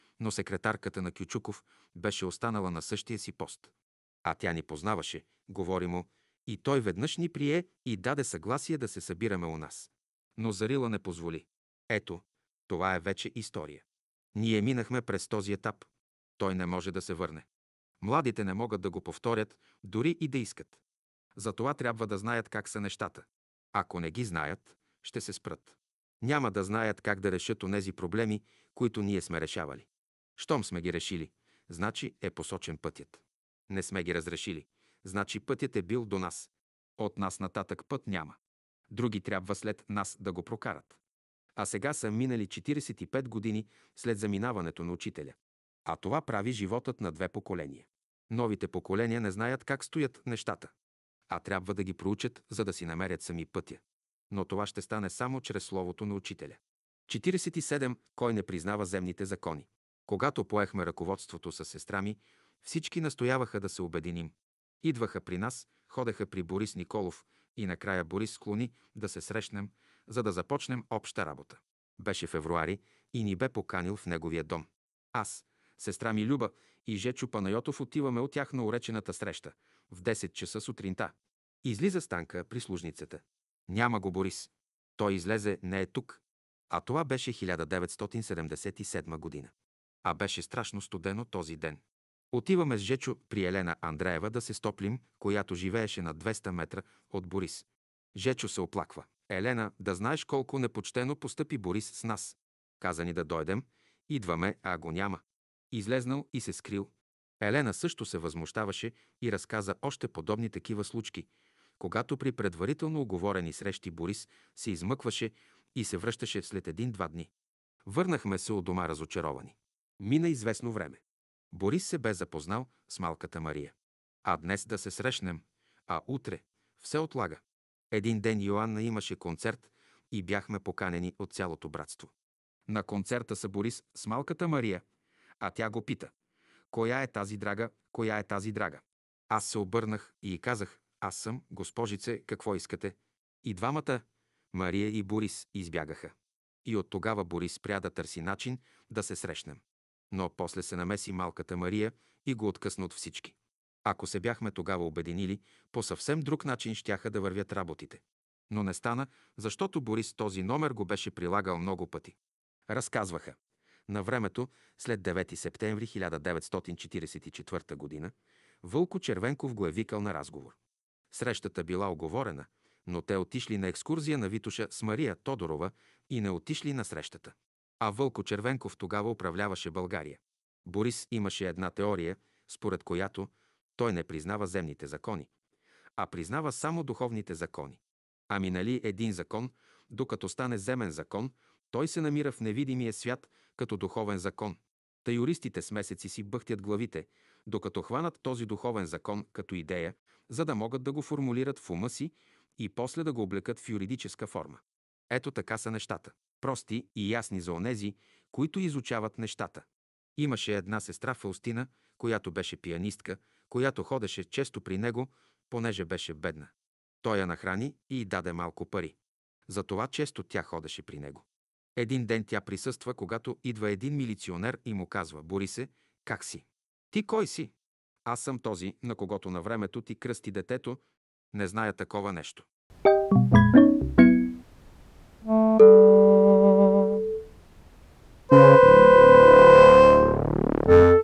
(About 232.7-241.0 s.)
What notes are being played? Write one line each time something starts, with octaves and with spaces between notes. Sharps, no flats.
G4 D#5 G5
B2 G3
A1 F2 A#2 G#3 B5 G#6
B3 C#4 D#4 C#5
C2
G#1 F#3 B3 E4 G#6 C#7
A3
G3 A4
C#3 B4 C5
D1
F2 A4